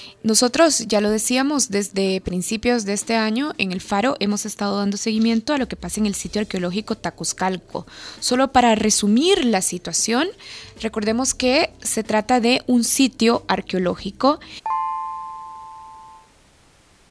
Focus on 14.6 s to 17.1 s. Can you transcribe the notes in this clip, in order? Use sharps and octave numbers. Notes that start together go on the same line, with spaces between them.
A5 C6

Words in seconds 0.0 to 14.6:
Nosotros, ya lo decíamos, desde principios de este año en el Faro hemos estado dando seguimiento a lo que pasa en el sitio arqueológico Tacuzcalco. Solo para resumir la situación, recordemos que se trata de un sitio arqueológico